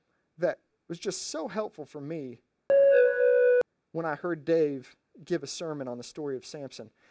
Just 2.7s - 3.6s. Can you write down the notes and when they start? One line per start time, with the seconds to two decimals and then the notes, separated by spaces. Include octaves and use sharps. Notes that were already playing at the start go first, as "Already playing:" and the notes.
Already playing: C#5
2.92 B4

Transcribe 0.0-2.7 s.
that was just so helpful for me